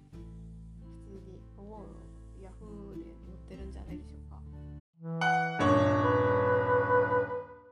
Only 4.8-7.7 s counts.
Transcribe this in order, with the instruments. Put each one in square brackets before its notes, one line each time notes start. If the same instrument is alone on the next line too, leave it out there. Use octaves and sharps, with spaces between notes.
[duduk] E3
[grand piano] F#5
D#1 G2 C#5
[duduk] B4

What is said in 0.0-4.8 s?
普通に思うヤフーで載ってるんじゃないでしょうか。